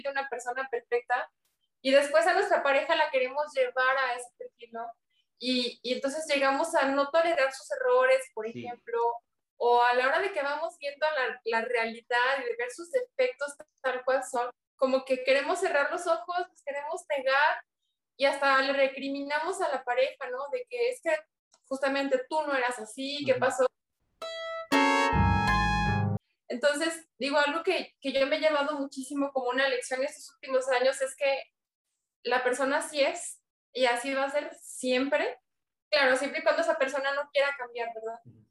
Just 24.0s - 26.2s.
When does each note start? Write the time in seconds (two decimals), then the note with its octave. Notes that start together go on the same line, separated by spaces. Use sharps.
24.22 E5
24.72 C4 C#4 F#4 A4 A#4 C#5
25.13 C2 F#2 A2 D#3 G3 G#5
25.47 A1 C6 G#6 A6
25.85 G#2 C3